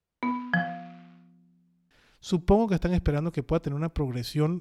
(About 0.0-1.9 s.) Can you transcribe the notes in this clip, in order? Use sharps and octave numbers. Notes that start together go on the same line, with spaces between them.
B3
F3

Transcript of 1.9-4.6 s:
Supongo que están esperando que pueda tener una progresión